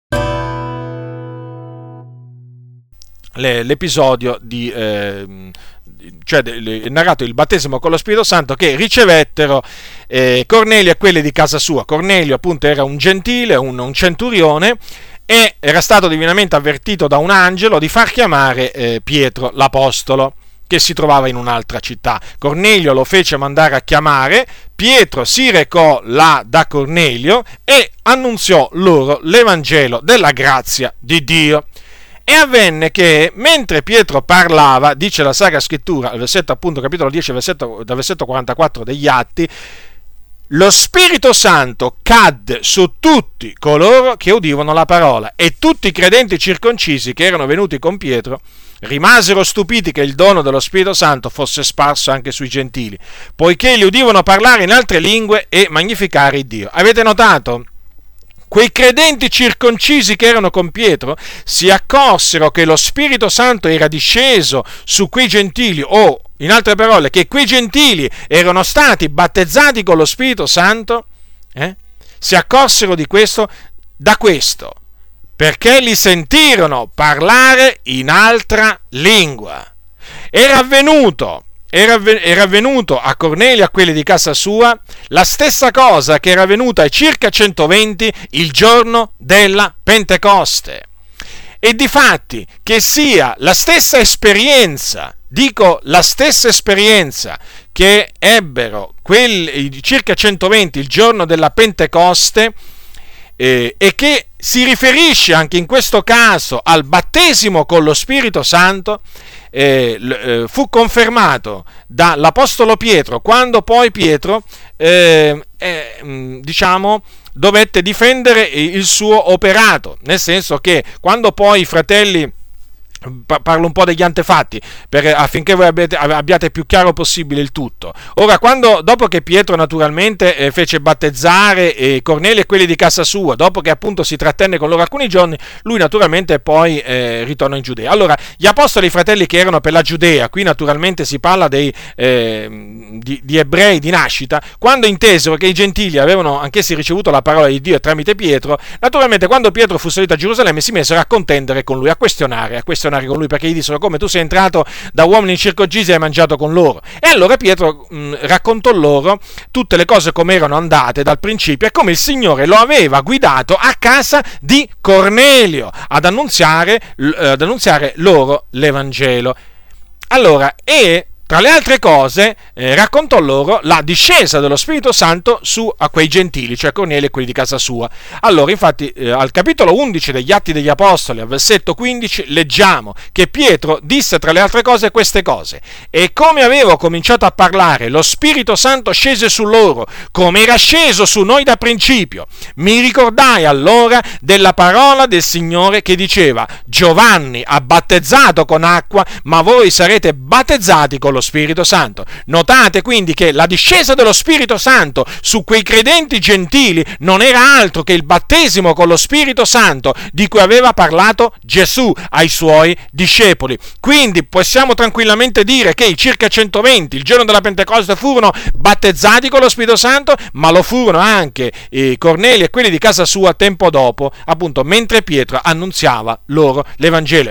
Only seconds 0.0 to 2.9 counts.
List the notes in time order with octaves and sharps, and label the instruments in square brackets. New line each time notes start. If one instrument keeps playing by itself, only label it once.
[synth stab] G#1 D5 G6 [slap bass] B2 [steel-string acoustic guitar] A3 B3 E4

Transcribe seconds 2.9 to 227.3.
l'episodio di... Eh, cioè è narrato il battesimo con lo Spirito Santo che ricevettero eh, Cornelio e quelli di casa sua. Cornelio appunto era un gentile, un, un centurione e era stato divinamente avvertito da un angelo di far chiamare eh, Pietro l'Apostolo che si trovava in un'altra città. Cornelio lo fece mandare a chiamare, Pietro si recò là da Cornelio e annunziò loro l'Evangelo della grazia di Dio. E avvenne che mentre Pietro parlava, dice la Sacra Scrittura, al versetto appunto capitolo 10, versetto, dal versetto 44 degli Atti, lo Spirito Santo cadde su tutti coloro che udivano la parola e tutti i credenti circoncisi che erano venuti con Pietro rimasero stupiti che il dono dello Spirito Santo fosse sparso anche sui gentili, poiché li udivano parlare in altre lingue e magnificare Dio. Avete notato? Quei credenti circoncisi che erano con Pietro si accorsero che lo Spirito Santo era disceso su quei gentili o in altre parole, che quei gentili erano stati battezzati con lo Spirito Santo, eh, si accorsero di questo da questo, perché li sentirono parlare in altra lingua. Era avvenuto, era, avvenuto a Cornelio, a quelli di casa sua, la stessa cosa che era avvenuta ai circa 120 il giorno della Pentecoste. E di fatti che sia la stessa esperienza dico la stessa esperienza che ebbero quelli, circa 120 il giorno della Pentecoste eh, e che si riferisce anche in questo caso al battesimo con lo Spirito Santo, eh, eh, fu confermato dall'Apostolo Pietro quando poi Pietro, eh, eh, diciamo, dovette difendere il suo operato, nel senso che quando poi i fratelli parlo un po' degli antefatti per, affinché voi abbiate, abbiate, più chiaro possibile il tutto. Ora, quando, dopo che Pietro naturalmente eh, fece battezzare eh, Cornelio e quelli di casa sua, dopo che appunto si trattenne con loro alcuni giorni, lui naturalmente poi eh, ritornò in Giudea. Allora, gli apostoli, fratelli che erano per la Giudea, qui naturalmente si parla dei, ehm, di, di, ebrei di nascita, quando intesero che i gentili avevano anch'essi ricevuto la parola di Dio tramite Pietro, naturalmente quando Pietro fu salito a Gerusalemme si misero a contendere con lui, a questionare, a questionare ragionare con lui perché gli dissero come tu sei entrato da uomini incirconcisi e hai mangiato con loro. E allora Pietro mh, raccontò loro tutte le cose come erano andate dal principio e come il Signore lo aveva guidato a casa di Cornelio ad annunziare, ad annunziare loro l'Evangelo. Allora, e tra le altre cose, eh, raccontò loro la discesa dello Spirito Santo su a quei gentili, cioè Cornelio e quelli di casa sua. Allora, infatti, eh, al capitolo 11 degli Atti degli Apostoli, al versetto 15, leggiamo che Pietro disse tra le altre cose queste cose. E come avevo cominciato a parlare, lo Spirito Santo scese su loro, come era sceso su noi da principio. Mi ricordai allora della parola del Signore che diceva, Giovanni ha battezzato con acqua, ma voi sarete battezzati con lo Spirito Santo. Notate quindi che la discesa dello Spirito Santo su quei credenti gentili non era altro che il battesimo con lo Spirito Santo di cui aveva parlato Gesù ai suoi discepoli. Quindi possiamo tranquillamente dire che i circa 120 il giorno della Pentecoste furono battezzati con lo Spirito Santo, ma lo furono anche i Corneli e quelli di casa sua tempo dopo, appunto mentre Pietro annunziava loro l'Evangelo.